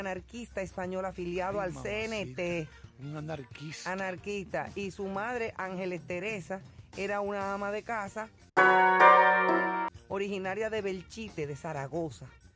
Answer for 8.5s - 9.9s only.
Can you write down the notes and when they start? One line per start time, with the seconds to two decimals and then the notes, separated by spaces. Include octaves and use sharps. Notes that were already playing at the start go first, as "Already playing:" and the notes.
8.57 F#3 B4 C#5 B5
9.00 F#3 A#4 C5 D5
9.48 E4